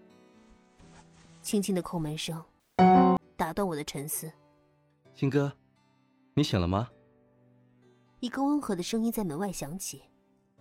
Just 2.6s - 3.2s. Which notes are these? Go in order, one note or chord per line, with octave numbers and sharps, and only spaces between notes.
F#3 F#5
C4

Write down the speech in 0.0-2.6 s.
轻轻的叩门声